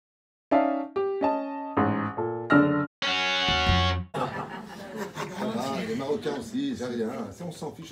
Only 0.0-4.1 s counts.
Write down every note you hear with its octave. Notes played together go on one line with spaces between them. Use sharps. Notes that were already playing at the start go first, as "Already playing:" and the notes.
C#4 D#4 D5 E5 F5 A5
G4
C#4 D#5 A5
A1 G#2
A#2 A4
F#1 D3 D5 E6 F6 A#6
C#4 F#4
D#2
F2 F3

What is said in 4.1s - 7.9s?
Ah, les Marocains aussi, les Algériens, on s'en fiche.